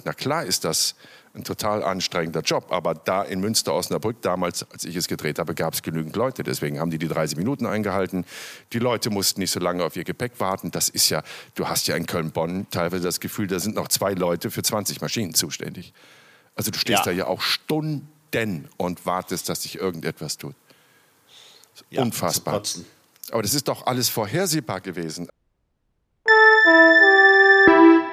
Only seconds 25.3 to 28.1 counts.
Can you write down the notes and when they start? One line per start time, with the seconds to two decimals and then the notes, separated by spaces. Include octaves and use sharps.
26.28 A4 A6
26.66 E4
27.01 G4
27.67 E4